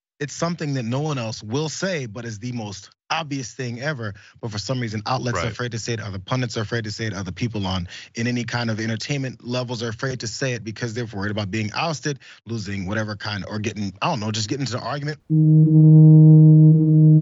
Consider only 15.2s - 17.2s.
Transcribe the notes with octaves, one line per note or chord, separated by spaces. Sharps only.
D#3
D#3
D#3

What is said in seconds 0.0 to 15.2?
it's something that no one else will say, but is the most obvious thing ever. But for some reason, outlets right. are afraid to say it, other pundits are afraid to say it, other people on in any kind of entertainment levels are afraid to say it because they're worried about being ousted, losing whatever kind, or getting, I don't know, just getting into the argument,